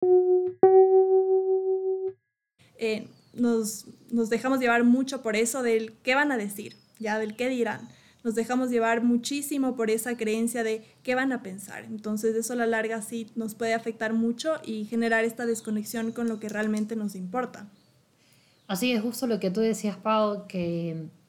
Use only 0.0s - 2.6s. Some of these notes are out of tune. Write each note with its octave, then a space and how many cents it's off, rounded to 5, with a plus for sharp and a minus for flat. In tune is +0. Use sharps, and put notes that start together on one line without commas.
F#4 -25
F#4 +45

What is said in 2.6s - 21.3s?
eh, nos, nos dejamos llevar mucho por eso del qué van a decir, ya del qué dirán. Nos dejamos llevar muchísimo por esa creencia de qué van a pensar. Entonces eso a la larga sí nos puede afectar mucho y generar esta desconexión con lo que realmente nos importa. Así es justo lo que tú decías, Pau, que